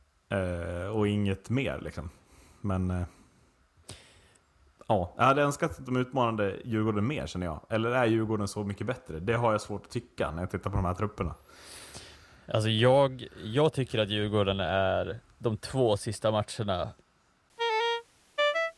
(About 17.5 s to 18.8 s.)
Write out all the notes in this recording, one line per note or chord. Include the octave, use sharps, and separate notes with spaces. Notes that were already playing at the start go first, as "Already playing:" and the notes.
A#4
A4
A#4
D5
E5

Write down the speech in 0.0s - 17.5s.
Eh, och inget mer liksom. Men... Eh, ja, jag hade önskat att de utmanade Djurgården mer känner jag. Eller är Djurgården så mycket bättre? Det har jag svårt att tycka när jag tittar på de här trupperna. Alltså jag, jag tycker att Djurgården är, de två sista matcherna